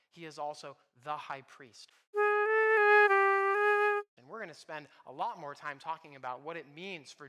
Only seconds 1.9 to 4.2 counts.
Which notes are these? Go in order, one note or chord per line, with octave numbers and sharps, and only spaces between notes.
G#4
A4
G#4
G4
G#4